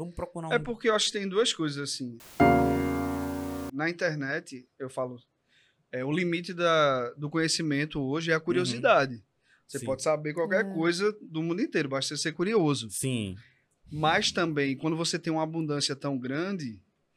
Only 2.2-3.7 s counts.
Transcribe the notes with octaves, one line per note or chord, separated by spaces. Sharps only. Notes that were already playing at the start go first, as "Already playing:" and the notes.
E2 C#3 F#3 A#3 F5